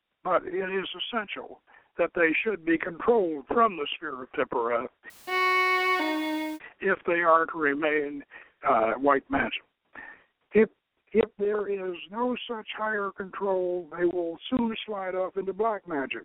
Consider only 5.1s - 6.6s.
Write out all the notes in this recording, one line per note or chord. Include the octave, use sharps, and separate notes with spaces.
F#4
D#4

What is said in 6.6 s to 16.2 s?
if they are to remain uh, white magic. If if there is no such higher control, they will soon slide off into black magic.